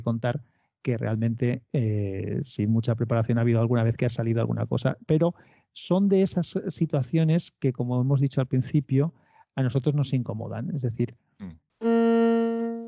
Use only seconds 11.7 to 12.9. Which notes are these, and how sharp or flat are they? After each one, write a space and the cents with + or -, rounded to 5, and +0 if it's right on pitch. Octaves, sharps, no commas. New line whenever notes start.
A#3 -25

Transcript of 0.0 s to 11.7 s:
contar que realmente eh, sin mucha preparación ha habido alguna vez que ha salido alguna cosa, pero son de esas situaciones que, como hemos dicho al principio, a nosotros nos incomodan. Es decir, mm.